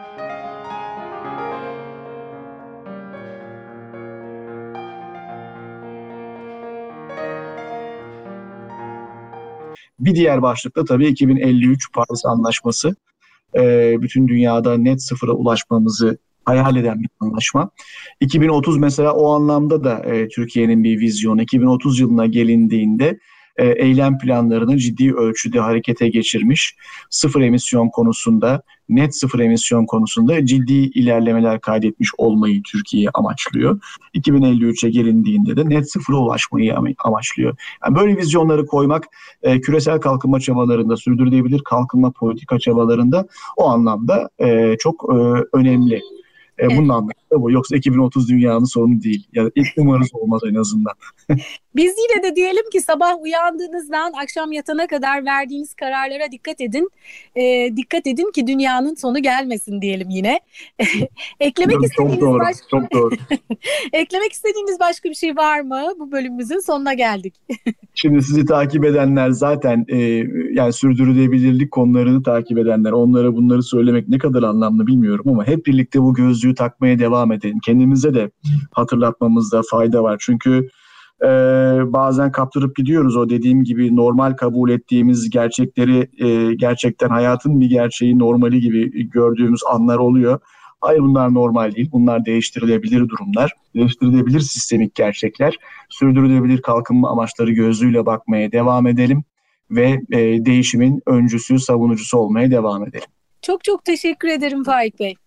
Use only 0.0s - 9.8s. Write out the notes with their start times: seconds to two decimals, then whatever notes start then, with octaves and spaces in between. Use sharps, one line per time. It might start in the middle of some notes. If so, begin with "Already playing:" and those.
Already playing: G#3 G5
0.17 C#3 D#5
0.29 F5
0.44 G#3
0.64 A#5
0.70 G#3 G#5
0.97 G#3 F4
1.12 G4
1.24 C#3 G#4
1.38 A#4
1.51 A#3 C5
1.78 C#3
2.06 A#3
2.32 C#3
2.59 A#3
2.86 G3
3.13 A#2 C#5
3.40 A#2
3.67 A#2
3.93 A#2 C#5
4.21 A#3
4.47 A#2
4.75 F3 G5
5.01 F3
5.15 F5
5.29 A#2
5.55 A#2
5.83 A#3
6.10 A#3
6.36 A#3
6.63 A#3
6.90 D#3
7.09 C#5
7.17 D#3 D#5
7.45 A#3
7.58 F5
7.71 A#3
7.98 A#2
8.25 G3
8.51 A#2
8.70 A#5
8.78 A#2 G#5
9.06 A#2
9.32 A#3 G5
9.60 D#3